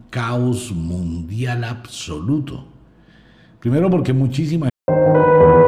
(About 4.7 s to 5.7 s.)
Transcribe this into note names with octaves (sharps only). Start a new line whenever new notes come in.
D#3 C5
D#3
B4
D#3
E2 B4